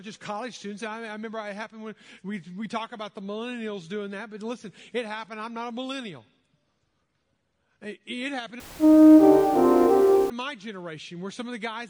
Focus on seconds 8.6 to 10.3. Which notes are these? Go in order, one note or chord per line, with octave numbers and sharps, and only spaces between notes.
D#4
D3 D4 G4
C4 D4 F4 F#4 A#4
G4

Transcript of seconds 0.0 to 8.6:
just college students. I, I remember it happened when we, we talk about the millennials doing that, but listen, it happened. I'm not a millennial. It, happened